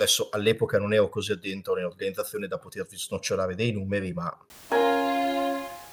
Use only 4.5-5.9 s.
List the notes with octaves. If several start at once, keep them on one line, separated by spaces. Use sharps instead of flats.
C#4 F4 A#4 G#5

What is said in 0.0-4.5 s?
Adesso all'epoca non ero così addentro nell'organizzazione da potervi snocciolare dei numeri, ma